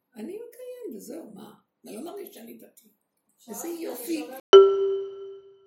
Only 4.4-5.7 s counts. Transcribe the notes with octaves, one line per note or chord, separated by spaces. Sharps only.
G4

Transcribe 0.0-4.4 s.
אני מקיים, וזהו, מה? אני לא מרגיש שאני דתי. איזה יופי,